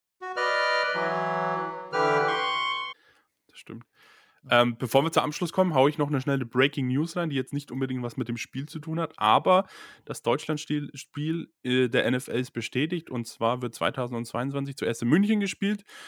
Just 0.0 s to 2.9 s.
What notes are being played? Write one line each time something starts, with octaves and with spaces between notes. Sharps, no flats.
F#4
B4 D5 D#5 F6
E3 F#3
D3 E3 G4 B4 F6
C6 C#6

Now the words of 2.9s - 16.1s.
Das stimmt. Ähm, bevor wir zum Abschluss kommen, haue ich noch eine schnelle Breaking News rein, die jetzt nicht unbedingt was mit dem Spiel zu tun hat, aber das Deutschland-Spiel äh, der NFL ist bestätigt und zwar wird 2022 zuerst in München gespielt